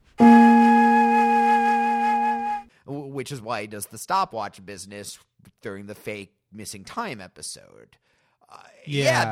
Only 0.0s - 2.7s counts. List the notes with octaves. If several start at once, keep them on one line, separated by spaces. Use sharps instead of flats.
A#3 G#5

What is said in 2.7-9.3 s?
which is why he does the stopwatch business during the fake missing time episode. Uh, yeah. Yeah.